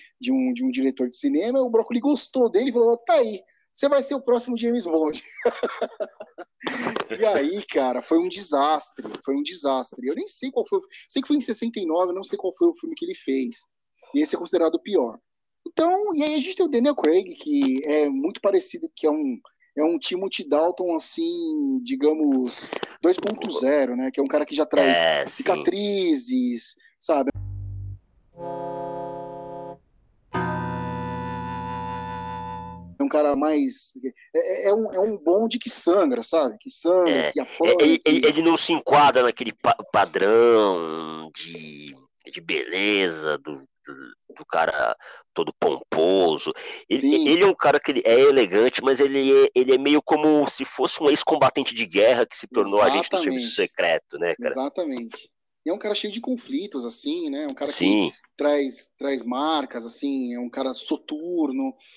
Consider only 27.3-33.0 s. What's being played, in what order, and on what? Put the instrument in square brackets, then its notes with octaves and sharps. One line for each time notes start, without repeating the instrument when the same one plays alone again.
[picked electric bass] G1
[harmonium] C#3 F3
[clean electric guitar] F2 [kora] B2 D#4 F4 [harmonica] B4 A5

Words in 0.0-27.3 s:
de um, de um diretor de cinema o Broccoli gostou dele e falou tá aí você vai ser o próximo James Bond. e aí, cara, foi um desastre. Foi um desastre. Eu nem sei qual foi. Sei que foi em 69, não sei qual foi o filme que ele fez. E esse é considerado o pior. Então, e aí a gente tem o Daniel Craig, que é muito parecido, que é um, é um Timothy Dalton, assim, digamos, 2.0, né? Que é um cara que já traz é, cicatrizes, sabe?